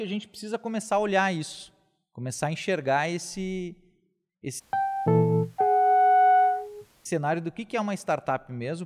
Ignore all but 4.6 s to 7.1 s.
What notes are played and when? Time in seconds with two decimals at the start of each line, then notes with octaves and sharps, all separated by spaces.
4.73 G5
5.06 A#2 E3 A4
5.61 G#4 F#5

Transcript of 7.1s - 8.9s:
cenário do que, que é uma startup mesmo,